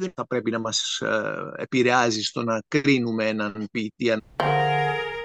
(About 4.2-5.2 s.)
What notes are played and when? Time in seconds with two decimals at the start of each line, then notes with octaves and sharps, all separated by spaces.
4.40 D3 F3 G#4 A#4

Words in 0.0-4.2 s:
δεν θα πρέπει να μας επηρεάζει στο να κρίνουμε έναν ποιητή αν